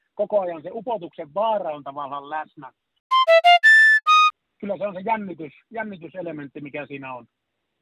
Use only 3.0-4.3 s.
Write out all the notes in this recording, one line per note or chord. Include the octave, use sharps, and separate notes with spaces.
C6
E5
F5
A6
D#6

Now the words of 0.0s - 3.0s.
koko ajan se upotuksen vaara on tavallaan läsnä.